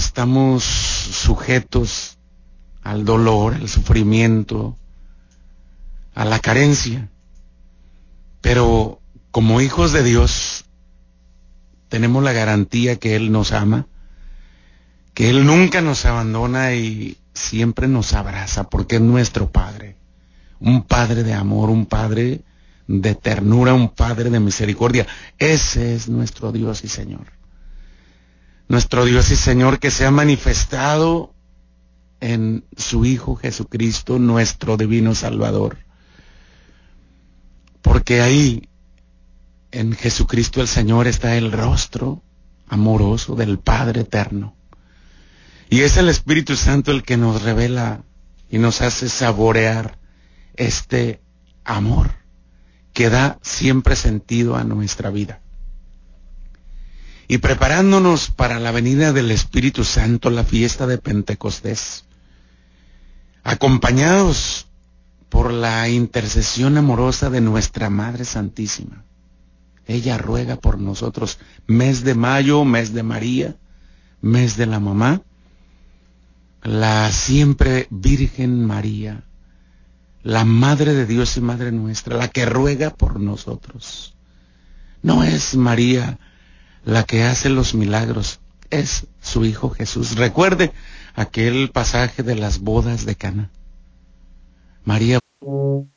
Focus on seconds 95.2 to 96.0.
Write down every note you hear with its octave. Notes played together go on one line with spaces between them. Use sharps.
C#3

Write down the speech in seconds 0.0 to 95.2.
estamos sujetos al dolor, al sufrimiento, a la carencia. Pero como hijos de Dios tenemos la garantía que Él nos ama, que Él nunca nos abandona y siempre nos abraza porque es nuestro Padre. Un Padre de amor, un Padre de ternura, un Padre de misericordia. Ese es nuestro Dios y Señor nuestro Dios y Señor que se ha manifestado en su Hijo Jesucristo, nuestro divino Salvador. Porque ahí, en Jesucristo el Señor, está el rostro amoroso del Padre eterno. Y es el Espíritu Santo el que nos revela y nos hace saborear este amor que da siempre sentido a nuestra vida y preparándonos para la venida del Espíritu Santo, la fiesta de Pentecostés, acompañados por la intercesión amorosa de nuestra Madre Santísima. Ella ruega por nosotros, mes de mayo, mes de María, mes de la mamá, la siempre Virgen María, la Madre de Dios y Madre nuestra, la que ruega por nosotros. No es María la que hace los milagros es su Hijo Jesús. Recuerde aquel pasaje de las bodas de Cana. María